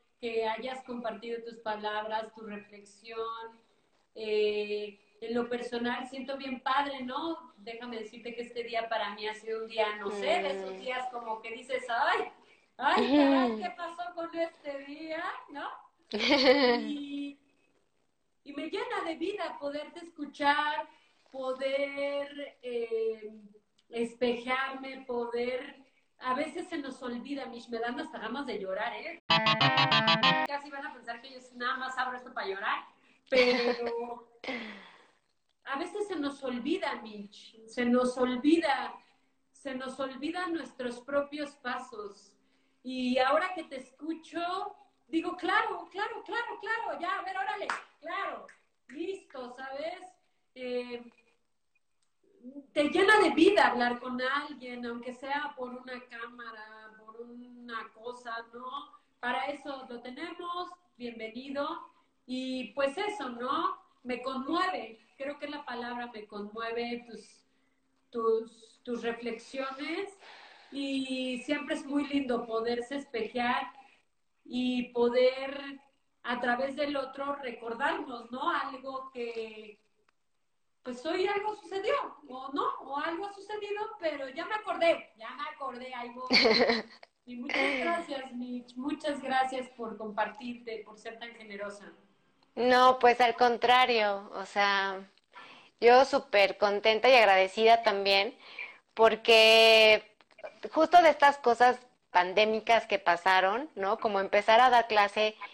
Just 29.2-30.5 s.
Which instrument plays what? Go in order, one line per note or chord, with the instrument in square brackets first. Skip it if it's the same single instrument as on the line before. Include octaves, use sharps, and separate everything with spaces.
[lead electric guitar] E3 [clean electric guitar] A3
[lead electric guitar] D#3
[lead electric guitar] C#3 [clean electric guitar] C4 D#4
[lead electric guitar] C#3
[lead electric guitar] D3 [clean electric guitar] A3
[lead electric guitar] E3
[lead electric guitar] F3 [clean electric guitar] C4
[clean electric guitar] D#4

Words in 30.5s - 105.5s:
Casi van a pensar que yo nada más abro esto para llorar, pero a veces se nos olvida, Mitch, se nos olvida, se nos olvidan nuestros propios pasos. Y ahora que te escucho, digo, claro, claro, claro, claro, ya, a ver, órale, claro, listo, ¿sabes? Eh, te llena de vida hablar con alguien, aunque sea por una cámara, por una cosa, ¿no? Para eso lo tenemos, bienvenido. Y pues eso, ¿no? Me conmueve, creo que la palabra me conmueve tus, tus, tus reflexiones y siempre es muy lindo poderse espejear y poder a través del otro recordarnos, ¿no? Algo que, pues hoy algo sucedió, o no, o algo ha sucedido, pero ya me acordé, ya me acordé, algo. Y muchas gracias, Mitch, muchas gracias por compartirte, por ser tan generosa. No, pues al contrario, o sea, yo súper contenta y agradecida también, porque justo de estas cosas pandémicas que pasaron, ¿no? Como empezar a dar clase